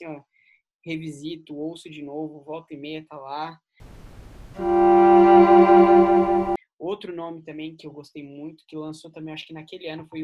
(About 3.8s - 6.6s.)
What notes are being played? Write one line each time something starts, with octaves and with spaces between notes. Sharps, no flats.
G3 F4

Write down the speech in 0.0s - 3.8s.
ó, revisito, ouço de novo, volta e meia tá lá.